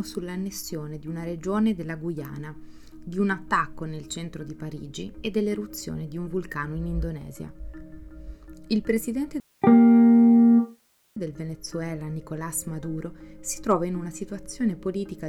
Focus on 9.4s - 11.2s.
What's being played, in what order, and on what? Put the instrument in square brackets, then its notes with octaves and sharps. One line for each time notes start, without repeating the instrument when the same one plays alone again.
[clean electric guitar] A#3 G4